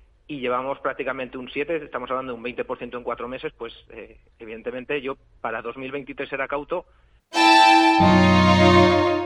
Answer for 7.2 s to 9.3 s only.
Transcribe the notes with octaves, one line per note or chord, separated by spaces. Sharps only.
E4 G5 A5
F#2 B2 F#3 D#4 F4 C#5